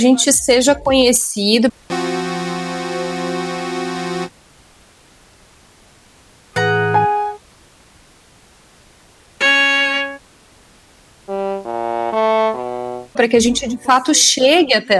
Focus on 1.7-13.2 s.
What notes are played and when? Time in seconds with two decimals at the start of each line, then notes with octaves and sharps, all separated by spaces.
1.90 F3 C4 F#4
6.56 A2 E3 G#4 F#5 A#5
6.94 G#5
9.40 C#4 C#5
11.29 G3
11.65 A#2
12.12 A3
12.54 B2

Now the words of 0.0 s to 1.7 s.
gente seja conhecido,